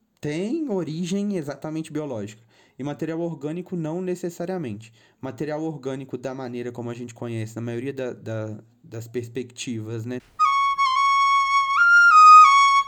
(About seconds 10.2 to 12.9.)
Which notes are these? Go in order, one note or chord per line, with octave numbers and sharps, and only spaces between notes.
D#6
C#6
C#6
C6
C#6
F6
D#6
C#6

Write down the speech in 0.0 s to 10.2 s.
tem origem exatamente biológica e material orgânico não necessariamente. Material orgânico, da maneira como a gente conhece, na maioria da, da, das perspectivas, né,